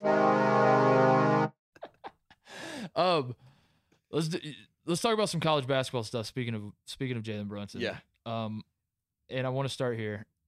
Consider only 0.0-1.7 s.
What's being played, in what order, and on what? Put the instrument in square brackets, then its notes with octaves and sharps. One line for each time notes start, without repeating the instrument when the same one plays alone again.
[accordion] C3 D#3 G#3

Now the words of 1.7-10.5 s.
Um, let's do, let's talk about some college basketball stuff. Speaking of speaking of Jalen Brunson, Yeah. Um, and I want to start here.